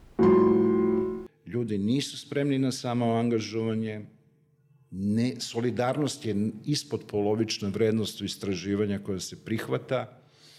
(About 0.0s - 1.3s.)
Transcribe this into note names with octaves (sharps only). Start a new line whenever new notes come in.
A2 F3 G3 F#4 C6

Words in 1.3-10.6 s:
ljudi nisu spremni na samo angažovanje, ne, solidarnost je ispod polovična vrednost u istraživanja koja se prihvata,